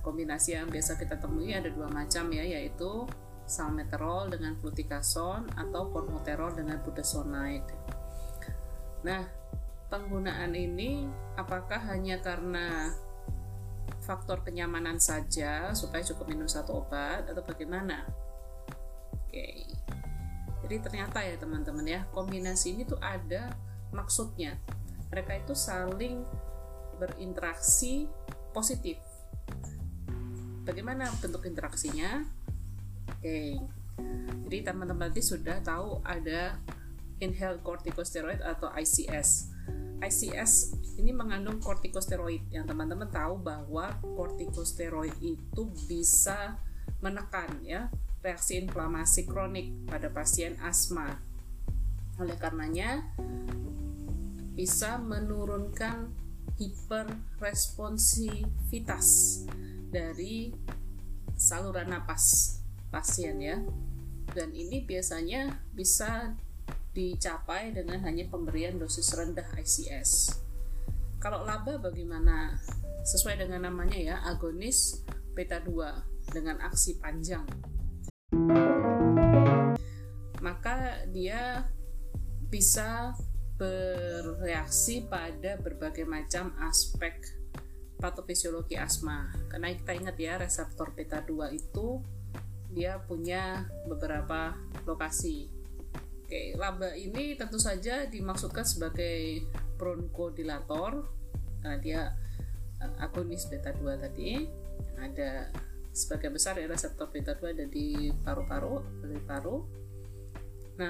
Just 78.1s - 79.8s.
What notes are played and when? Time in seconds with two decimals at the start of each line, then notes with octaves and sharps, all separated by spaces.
78.32 C3 E3
78.49 A#2 E4
78.55 C3
78.66 C#4
78.78 G#2
78.83 A#3
79.00 A#2 E3
79.17 E4
79.23 A#2
79.33 C#4
79.46 C#3
79.51 A#3